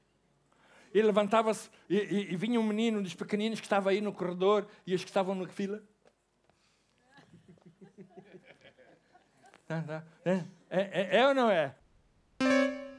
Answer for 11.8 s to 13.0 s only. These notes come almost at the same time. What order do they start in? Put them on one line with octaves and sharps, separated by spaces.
C4 D5 C#5